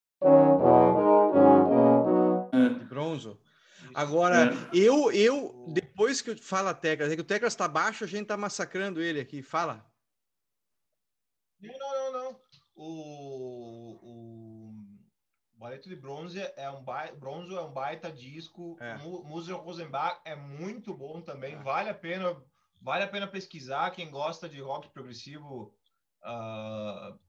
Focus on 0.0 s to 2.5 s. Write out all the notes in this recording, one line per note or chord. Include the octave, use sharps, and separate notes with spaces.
D#3 F#3 C#4 F#4 C#5
E2 B2 F#3
G#3 D#4 A#4
G#2 D#3 F#3 C#4 F#4
B2 A#3 C#4 G#4 D#5
F#3 B3 D#4 F#4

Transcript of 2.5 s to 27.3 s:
né? De bronze. Agora, é. eu, eu, depois que eu falo a Teclas, é que o Teclas está baixo, a gente está massacrando ele aqui. Fala. Não, não, não. O, o Baleto de Bronze é um baita, bronze é um baita disco. É. O Museu Rosenbach é muito bom também. É. Vale a pena, vale a pena pesquisar. Quem gosta de rock progressivo uh,